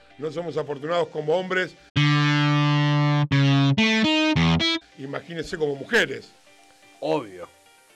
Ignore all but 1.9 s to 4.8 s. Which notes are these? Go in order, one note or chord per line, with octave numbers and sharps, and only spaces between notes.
D3
C#3
A3
D#4
E2
E4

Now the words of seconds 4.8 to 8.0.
imagínense como mujeres. Obvio.